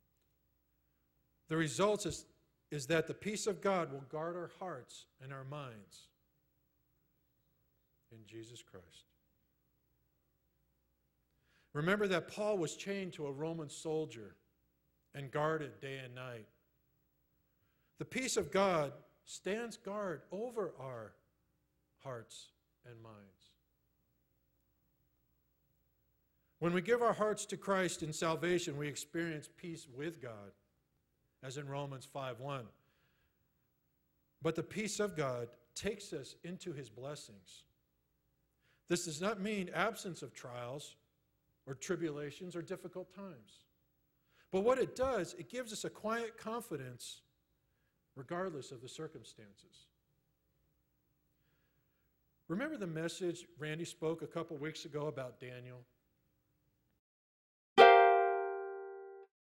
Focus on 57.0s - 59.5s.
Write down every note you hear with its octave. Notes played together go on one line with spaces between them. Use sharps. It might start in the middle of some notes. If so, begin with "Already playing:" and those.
G4 A#4 C5 F5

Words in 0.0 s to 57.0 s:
The result is, is that the peace of God will guard our hearts and our minds in Jesus Christ. Remember that Paul was chained to a Roman soldier and guarded day and night. The peace of God stands guard over our hearts and minds. When we give our hearts to Christ in salvation, we experience peace with God, as in Romans 5:1. But the peace of God takes us into his blessings. This does not mean absence of trials or tribulations or difficult times. But what it does, it gives us a quiet confidence regardless of the circumstances. Remember the message Randy spoke a couple weeks ago about Daniel?